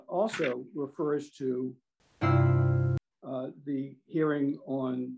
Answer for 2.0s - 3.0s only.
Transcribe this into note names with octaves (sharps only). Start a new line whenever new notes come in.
G2 C3 E4 F4 E6 C7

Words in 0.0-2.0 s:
also refers to